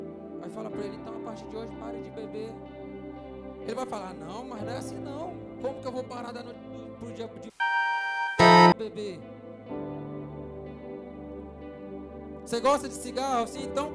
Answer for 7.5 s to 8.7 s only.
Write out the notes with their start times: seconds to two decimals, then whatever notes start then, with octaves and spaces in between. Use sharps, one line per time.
7.60 G5 A#5
8.39 D#3 F3 A4 E5 A#5 B5